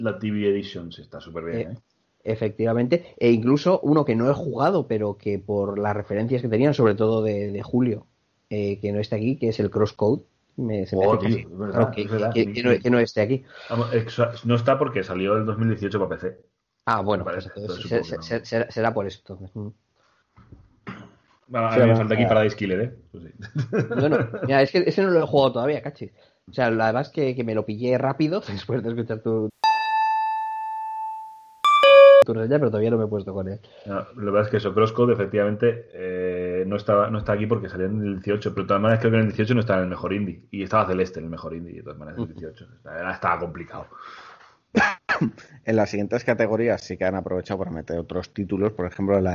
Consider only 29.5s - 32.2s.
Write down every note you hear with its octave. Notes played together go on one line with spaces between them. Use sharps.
A5
D6
C#5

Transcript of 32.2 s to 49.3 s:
tu reseña, pero todavía no me he puesto con él. No, la verdad es que eso, Crosscode, efectivamente, eh, no, estaba, no está aquí porque salió en el 18, pero de todas maneras creo que en el 18 no estaba en el mejor indie. Y estaba Celeste en el mejor indie, de todas maneras, en el 18. Estaba, estaba complicado. En las siguientes categorías sí que han aprovechado para meter otros títulos, por ejemplo, la